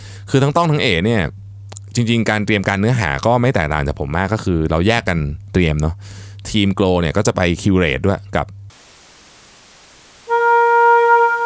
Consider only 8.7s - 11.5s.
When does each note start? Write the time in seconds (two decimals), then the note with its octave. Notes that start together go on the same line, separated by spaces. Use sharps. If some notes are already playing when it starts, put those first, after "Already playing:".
10.29 A#4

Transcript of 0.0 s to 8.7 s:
คือทั้งต้องทั้งเอเนี่ยจริง ๆ การเตรียมการเนื้อหาก็ไม่แตกต่างจากผมมากก็คือ เราแยกกันเตรียมเนาะ ทีม Glow เนี่ยก็จะไป curate ด้วยกับ